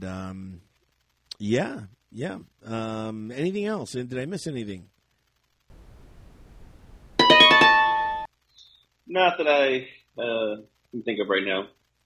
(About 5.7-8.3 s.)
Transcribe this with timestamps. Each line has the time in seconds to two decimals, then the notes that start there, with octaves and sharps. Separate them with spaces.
7.19 B5
7.30 D#5
7.40 C#6
7.51 A5
7.61 A5